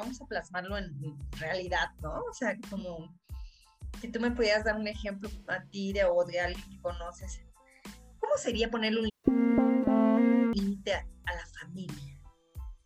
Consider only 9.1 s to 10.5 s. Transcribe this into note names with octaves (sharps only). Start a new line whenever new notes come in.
A#3 C4
C4
A3 C4
A#3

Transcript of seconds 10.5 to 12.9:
límite a, la familia?